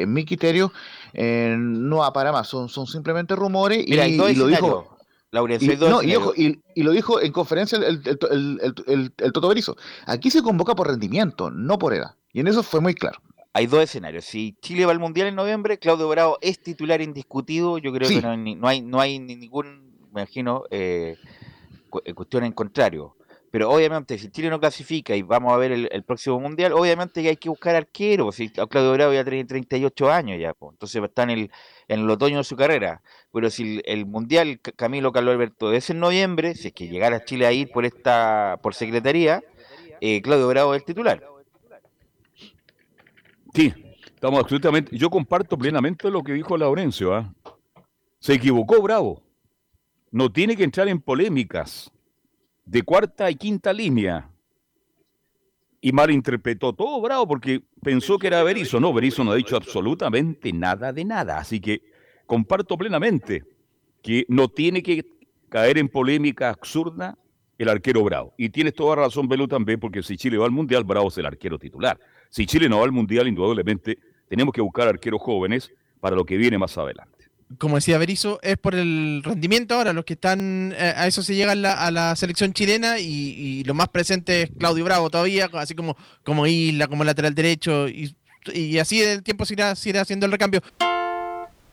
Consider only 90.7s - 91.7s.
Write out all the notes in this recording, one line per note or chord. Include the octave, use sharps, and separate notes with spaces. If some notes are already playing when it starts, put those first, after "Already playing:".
F4 A4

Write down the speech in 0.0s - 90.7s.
en mi criterio eh, no va para más, son, son simplemente rumores y, lo dijo... y, lo dijo en conferencia el, el, el Toto Berizzo. Aquí se convoca por rendimiento, no por edad. Y en eso fue muy claro hay dos escenarios. Si Chile va al Mundial en noviembre, Claudio Bravo es titular indiscutido. Yo creo que no, hay, no hay ningún, me imagino, eh, eh, cuestión en contrario. Pero obviamente, si Chile no clasifica y vamos a ver el, próximo Mundial, obviamente que hay que buscar arquero. Si Claudio Bravo ya tiene 38 años ya, pues, entonces está en el, en el otoño de su carrera. Pero si el, Mundial Camilo Carlos Alberto es en noviembre, si es que llegara a Chile a ir por esta por secretaría, eh, Claudio Bravo es el titular. Sí, estamos absolutamente. Yo comparto plenamente lo que dijo Laurencio. ¿ah? Se equivocó, bravo. No tiene que entrar en polémicas de cuarta y quinta línea. Y malinterpretó todo, bravo, porque pensó que era Berizzo. No, Berizzo no ha dicho absolutamente nada de nada. Así que comparto plenamente que no tiene que caer en polémica absurda el arquero Bravo. Y tienes toda razón, Belu, también, porque si Chile va al Mundial, Bravo es el arquero titular. Si Chile no va al Mundial, indudablemente tenemos que buscar arqueros jóvenes para lo que viene más adelante. Como decía Berizzo, es por el rendimiento ahora, los que están, eh, a eso se llega a la selección chilena y, lo más presente es Claudio Bravo todavía, así como, como Isla, como lateral derecho y, así el tiempo se irá, haciendo el recambio.